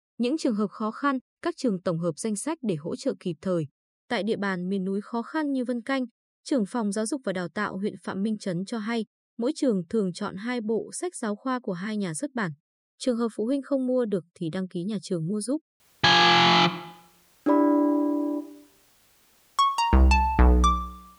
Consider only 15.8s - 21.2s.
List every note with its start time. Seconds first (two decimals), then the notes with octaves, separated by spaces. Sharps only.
16.04 F3 G#5
17.46 D4 E4 G4 D5 B5
19.59 C#6
19.78 A#5
19.93 C2
20.11 A5
20.39 B1
20.64 D6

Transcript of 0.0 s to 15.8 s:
Những trường hợp khó khăn, các trường tổng hợp danh sách để hỗ trợ kịp thời. Tại địa bàn miền núi khó khăn như Vân Canh, trưởng phòng giáo dục và đào tạo huyện Phạm Minh Trấn cho hay, mỗi trường thường chọn hai bộ sách giáo khoa của hai nhà xuất bản. Trường hợp phụ huynh không mua được thì đăng ký nhà trường mua giúp.